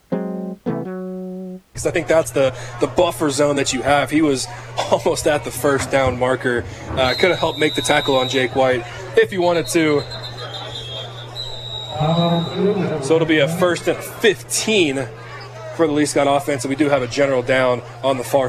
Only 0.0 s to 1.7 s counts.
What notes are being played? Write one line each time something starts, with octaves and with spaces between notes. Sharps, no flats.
F#3 G#3 C4
C3 E3 A3 B3
F#3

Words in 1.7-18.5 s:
Because I think that's the the buffer zone that you have. He was almost at the first down marker. Uh, could have helped make the tackle on Jake White if you wanted to. So it'll be a first and 15 for the Lee Scott offense, and we do have a general down on the far